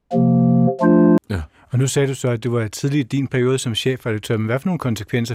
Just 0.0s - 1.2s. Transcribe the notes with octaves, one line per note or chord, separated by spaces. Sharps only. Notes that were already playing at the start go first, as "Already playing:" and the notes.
C3 F3 A#3
F3 A3 D4 F4 C5